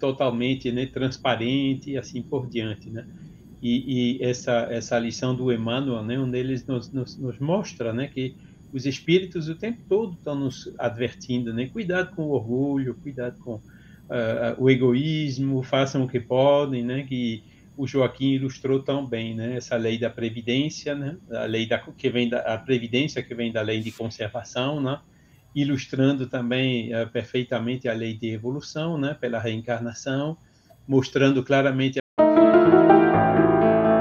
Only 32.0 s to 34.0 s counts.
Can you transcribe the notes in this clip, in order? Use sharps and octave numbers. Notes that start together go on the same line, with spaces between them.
A3 D#4
A3 E4
F4
E3
F#4
A3 G4
A1
E3
A3
A3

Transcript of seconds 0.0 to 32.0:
totalmente né, transparente e assim por diante, né e, e, essa essa lição do Emmanuel, né, onde nos, nos, nos mostra, né, que os espíritos o tempo todo estão nos advertindo, né, cuidado com o orgulho, cuidado com uh, o egoísmo, façam o que podem, né, que o Joaquim ilustrou tão bem, né, essa lei da previdência, né, a lei da que vem da a previdência que vem da lei de conservação, né, ilustrando também uh, perfeitamente a lei de evolução, né, pela reencarnação mostrando claramente